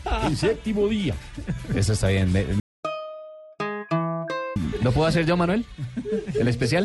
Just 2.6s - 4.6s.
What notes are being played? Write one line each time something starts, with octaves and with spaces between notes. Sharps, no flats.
D#5
G#3
E3
C5